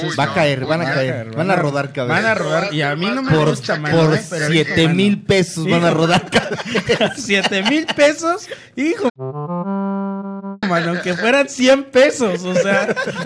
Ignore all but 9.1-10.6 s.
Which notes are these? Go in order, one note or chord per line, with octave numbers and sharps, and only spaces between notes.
C3
D3
F3
G3
G3
G3